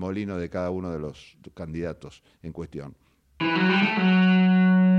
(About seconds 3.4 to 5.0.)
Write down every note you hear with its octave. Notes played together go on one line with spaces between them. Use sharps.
E3
F#3
G3
A3
F#3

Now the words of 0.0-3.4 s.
molino de cada uno de los candidatos en cuestión.